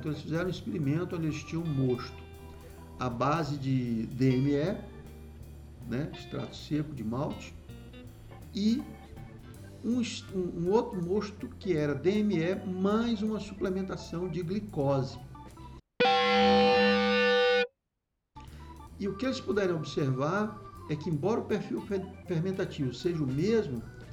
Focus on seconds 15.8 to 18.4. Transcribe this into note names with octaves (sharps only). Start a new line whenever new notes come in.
B4 G5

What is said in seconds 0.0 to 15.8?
Então, eles fizeram um experimento onde eles tinham um mosto à base de DME, né, extrato seco de malte, e um, um, outro mosto que era DME mais uma suplementação de glicose.